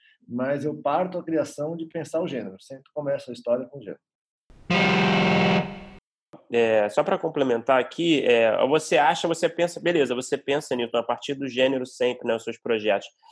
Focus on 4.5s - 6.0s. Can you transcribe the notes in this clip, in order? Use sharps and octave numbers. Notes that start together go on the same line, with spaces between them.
F3 G3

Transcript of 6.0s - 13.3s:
É, só para complementar aqui, é, você acha, você pensa, beleza, você pensa, Newton, a partir do gênero sempre, né, os seus projetos.